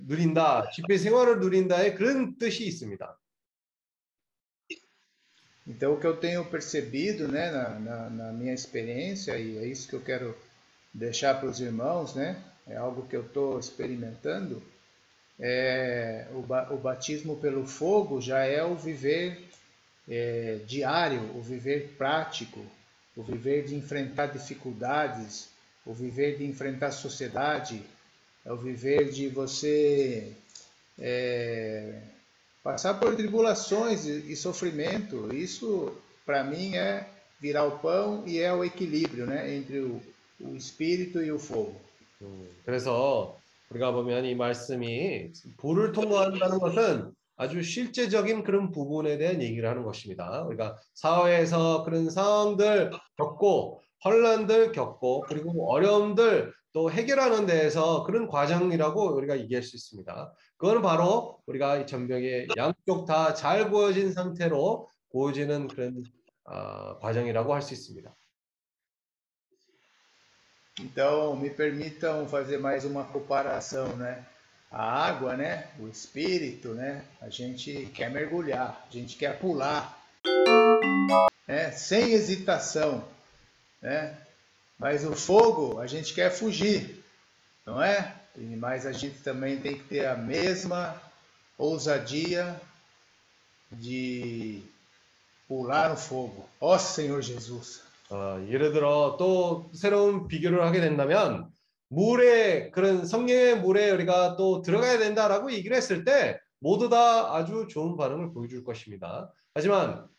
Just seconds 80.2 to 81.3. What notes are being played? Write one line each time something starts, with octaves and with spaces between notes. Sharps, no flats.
E4 F#4 C5 G5
A#3 A4 F5 C#6 D6 E6
G3 C#4
C#5 E5 G#5 B5 D6 D#6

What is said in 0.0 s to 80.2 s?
누린다, 집회 생활을 누린다의 그런 뜻이 있습니다. Então, o que eu tenho percebido né, na, na, na minha experiência, e é isso que eu quero deixar para os irmãos, né, é algo que eu estou experimentando, é, o, o batismo pelo fogo já é o viver é, diário, o viver prático, o viver de enfrentar dificuldades, o viver de enfrentar a sociedade, é o viver de você é, passar por tribulações e, e sofrimento. Isso, para mim, é virar o pão e é o equilíbrio né, entre o, o espírito e o fogo. 음, 그래서 우리가 보면 이 말씀이 불을 통과한다는 것은 아주 실제적인 그런 부분에 대한 얘기를 하는 것입니다. 우리가 사회에서 그런 상황들 겪고 혼란들 겪고 그리고 어려움들 또 해결하는 데에서 그런 과정이라고 우리가 얘기할 수 있습니다. 그거는 바로 우리가 이 전병에 양쪽 다잘 구워진 상태로 구워지는 그런 아, 과정이라고 할수 있습니다. Então, me permitam fazer mais uma comparação, né? A água, né? O espírito, né? A gente quer mergulhar, a gente quer pular,